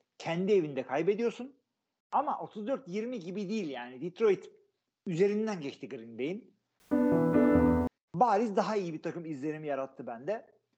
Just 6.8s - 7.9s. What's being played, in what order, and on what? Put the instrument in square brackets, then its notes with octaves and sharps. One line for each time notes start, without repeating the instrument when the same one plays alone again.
[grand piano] B3 D4
E3
B3 D4 A4
E2